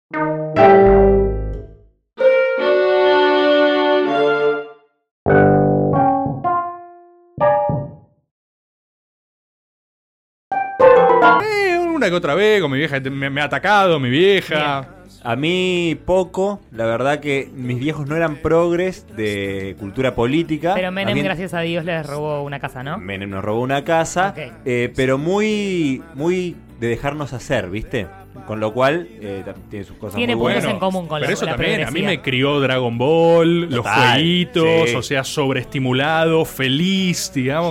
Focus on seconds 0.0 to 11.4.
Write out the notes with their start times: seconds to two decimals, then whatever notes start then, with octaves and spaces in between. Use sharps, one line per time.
0.13 D#3 D#4
0.56 A2 G3 G4 E5
0.86 G#1
2.20 A#4 C5
2.58 D4 F#4
4.07 D3 F5
5.26 G1 F#5
5.93 C#4 G5
6.44 F4
7.41 D5 G#5 A#5
10.52 G5
10.80 B4 C5 A5
10.96 A#4 G5 D6
11.09 F4 B5
11.22 D#4 F5 B5 C#6